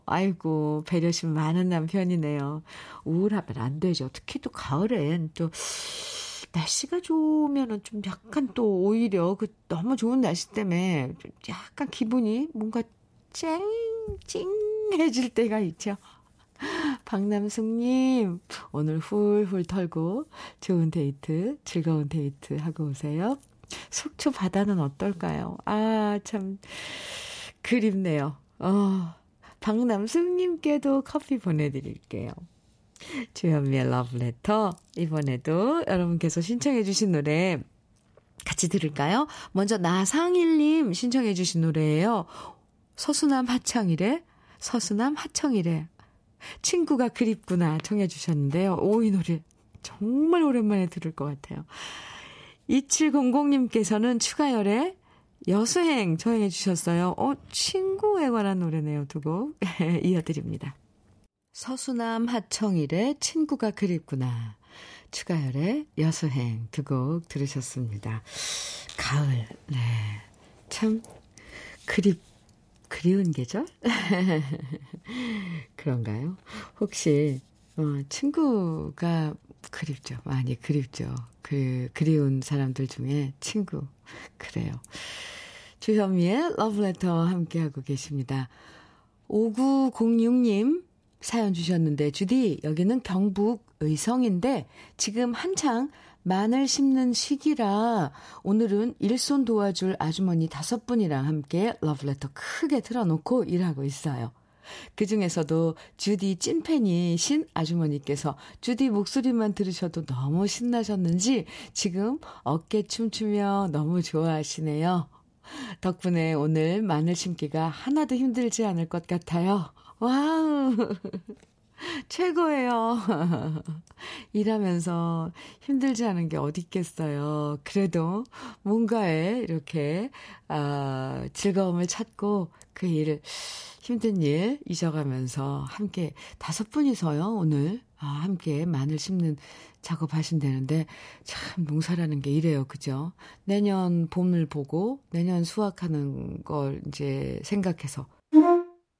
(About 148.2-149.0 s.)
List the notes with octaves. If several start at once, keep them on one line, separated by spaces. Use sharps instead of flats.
D#4
F4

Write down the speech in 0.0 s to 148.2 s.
아이고, 배려심 많은 남편이네요. 우울하면 안 되죠. 특히 또 가을엔 또, 날씨가 좋으면은 좀 약간 또 오히려 그 너무 좋은 날씨 때문에 약간 기분이 뭔가 쨍, 찡해질 때가 있죠. 박남숙님, 오늘 훌훌 털고 좋은 데이트, 즐거운 데이트 하고 오세요. 속초 바다는 어떨까요? 아, 참, 그립네요. 어, 박남숙님께도 커피 보내드릴게요. 주현미의 러브레터. 이번에도 여러분께서 신청해주신 노래 같이 들을까요? 먼저 나상일님 신청해주신 노래예요. 서수남 하청이래. 서수남 하청이래. 친구가 그립구나 청해주셨는데요. 오, 이 노래 정말 오랜만에 들을 것 같아요. 2700님께서는 추가열의 여수행 청해 주셨어요. 어, 친구에 관한 노래네요. 두 곡 이어드립니다. 서수남 하청일의 친구가 그립구나. 추가열의 여수행 두 곡 들으셨습니다. 가을, 네. 참, 그립, 그리운 계절? 그런가요? 혹시, 어, 친구가 그립죠. 많이 그립죠. 그, 그리운 사람들 중에 친구. 그래요. 주현미의 러브레터와 함께하고 계십니다. 5906님, 사연 주셨는데, 주디, 여기는 경북 의성인데, 지금 한창 마늘 심는 시기라, 오늘은 일손 도와줄 아주머니 다섯 분이랑 함께 러브레터 크게 틀어놓고 일하고 있어요. 그 중에서도 주디 찐팬이신 아주머니께서 주디 목소리만 들으셔도 너무 신나셨는지 지금 어깨 춤추며 너무 좋아하시네요. 덕분에 오늘 마늘 심기가 하나도 힘들지 않을 것 같아요. 와우! 최고예요. 일하면서 힘들지 않은 게 어디 있겠어요. 그래도 뭔가에 이렇게, 아, 즐거움을 찾고 그 일을, 힘든 일 잊어가면서 함께 다섯 분이서요, 오늘. 아, 함께 마늘 심는 작업 하신다는데, 참, 농사라는 게 이래요, 그죠? 내년 봄을 보고, 내년 수확하는 걸 이제 생각해서